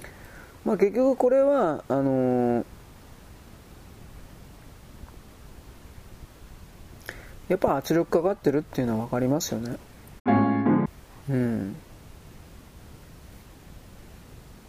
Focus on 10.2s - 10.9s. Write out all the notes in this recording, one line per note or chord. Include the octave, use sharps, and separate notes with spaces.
A2 G#3 C#4 F4
D3 F3 G#3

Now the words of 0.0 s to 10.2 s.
まあ結局これは、あのー、やっぱ圧力かかってるっていうのは分かりますよね。